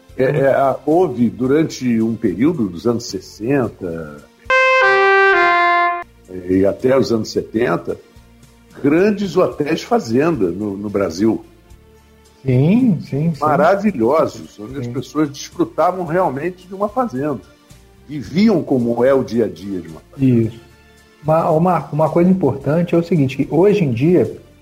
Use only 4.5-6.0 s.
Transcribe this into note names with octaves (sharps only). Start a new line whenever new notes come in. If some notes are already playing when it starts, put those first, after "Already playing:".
Already playing: C5
G4
F4